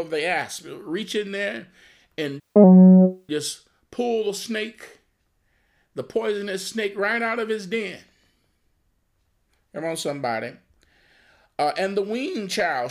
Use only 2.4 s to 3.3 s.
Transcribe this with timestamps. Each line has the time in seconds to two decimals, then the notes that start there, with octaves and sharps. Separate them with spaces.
2.56 G#3
2.64 F#3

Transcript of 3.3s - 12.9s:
just pull the snake, the poisonous snake, right out of his den. Come on, somebody. Uh, and the weaned child